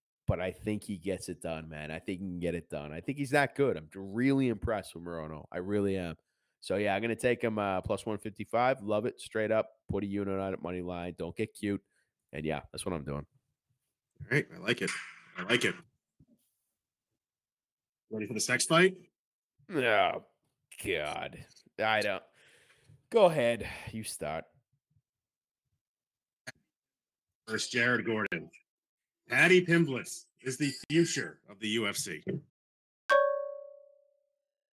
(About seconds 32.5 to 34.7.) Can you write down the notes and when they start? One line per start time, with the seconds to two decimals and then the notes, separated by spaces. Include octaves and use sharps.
33.10 C#5 D5 C#6 G6